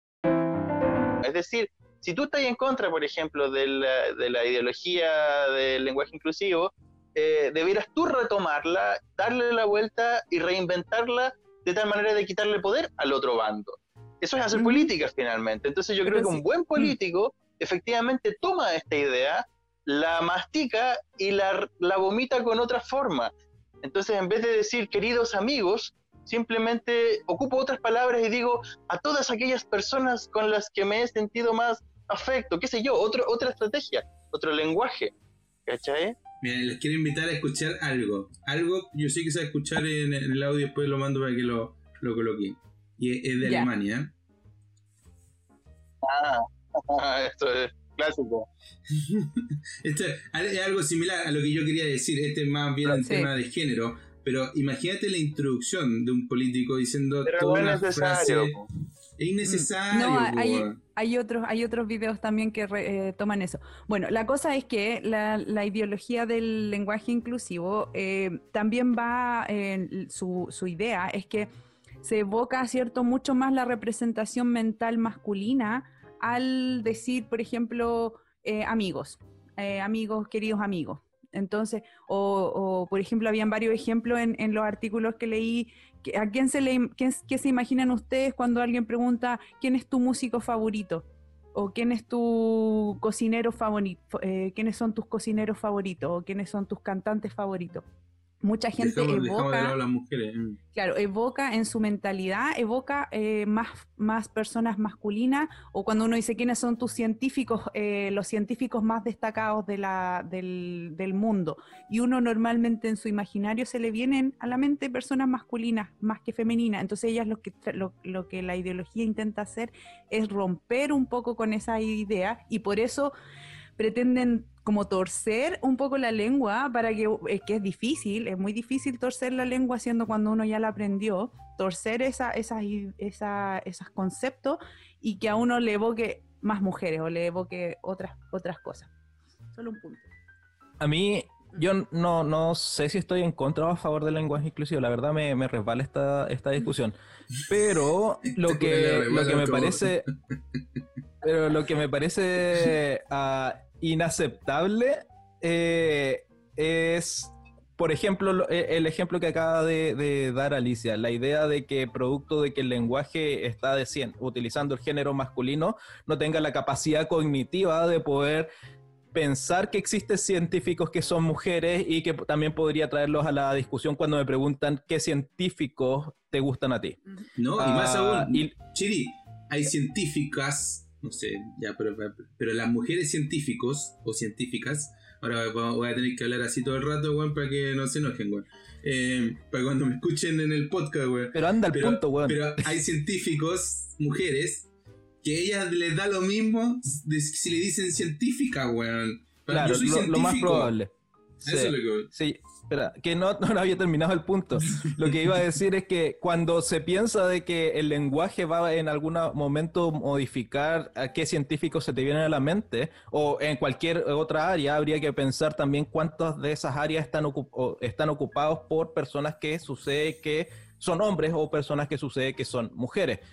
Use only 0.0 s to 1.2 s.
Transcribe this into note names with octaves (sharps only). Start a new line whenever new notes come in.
E3 C4 E4
G2
D4
A1 C4
B3 D4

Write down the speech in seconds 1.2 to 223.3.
Es decir, si tú estás en contra, por ejemplo, de la, de la ideología del lenguaje inclusivo, eh, deberás tú retomarla, darle la vuelta y reinventarla de tal manera de quitarle poder al otro bando. Eso es hacer política finalmente. Entonces yo creo que un buen mm. político efectivamente toma esta idea, la mastica y la, la vomita con otra forma. Entonces en vez de decir queridos amigos, simplemente ocupo otras palabras y digo a todas aquellas personas con las que me he sentido más afecto, qué sé yo, otro, otra estrategia, otro lenguaje. ¿Cachai? Mira, les quiero invitar a escuchar algo. Algo, yo sé que se va a escuchar en, el audio, después lo mando para que lo, lo coloque. Y es, de Alemania. Ah, esto es clásico. esto es, algo similar a lo que yo quería decir. Este es más bien un tema de género. Pero imagínate la introducción de un político diciendo toda una frase. Es innecesario. No, hay, otros, hay otros videos también que eh, toman eso. Bueno, la cosa es que la, ideología del lenguaje inclusivo eh, también va, en su, su idea es que se evoca, ¿cierto?, mucho más la representación mental masculina al decir, por ejemplo, eh, amigos, amigos, queridos amigos. Entonces, o, por ejemplo, habían varios ejemplos en, en, los artículos que leí ¿A quién se le, qué, se imaginan ustedes cuando alguien pregunta quién es tu músico favorito? ¿O quién es tu cocinero favorito? Eh, ¿Quiénes son tus cocineros favoritos? ¿O quiénes son tus cantantes favoritos? Mucha gente evoca, mm. claro, evoca en su mentalidad, evoca eh, más, más personas masculinas, o cuando uno dice quiénes son tus científicos, eh, los científicos más destacados de la, del, del, mundo, y uno normalmente en su imaginario se le vienen a la mente personas masculinas más que femeninas, entonces ellas lo que, lo, lo que la ideología intenta hacer es romper un poco con esa idea, y por eso pretenden como torcer un poco la lengua para que, es que es difícil, es muy difícil torcer la lengua haciendo cuando uno ya la aprendió, torcer esa, esa, esa, esos conceptos y que a uno le evoque más mujeres o le evoque otras, otras cosas. Solo un punto. A mí, yo no, no sé si estoy en contra o a favor del lenguaje inclusivo, la verdad me, me resbala esta, esta discusión, pero lo que, lo que me parece... Pero lo que me parece uh, inaceptable eh, es, por ejemplo, e, el ejemplo que acaba de, dar Alicia, la idea de que producto de que el lenguaje está utilizando el género masculino, no tenga la capacidad cognitiva de poder pensar que existen científicos que son mujeres y que también podría traerlos a la discusión cuando me preguntan qué científicos te gustan a ti. No, y más ah, aún, Chiri, hay científicas no sé, ya, pero, pero las mujeres científicos o científicas, ahora voy a tener que hablar así todo el rato, weón, para que no se enojen, weón. Eh, para cuando me escuchen en el podcast, weón. Pero anda al punto, weón. Pero hay científicos, mujeres, que ellas les da lo mismo si le dicen científica, weón. Claro, lo, más probable. Eso es lo que... Sí, espera, que no, había terminado el punto. Lo que iba a decir es que cuando se piensa de que el lenguaje va en algún momento modificar a qué científicos se te vienen a la mente, o en cualquier otra área, habría que pensar también cuántas de esas áreas están, están ocupados por personas que sucede que son hombres o personas que sucede que son mujeres.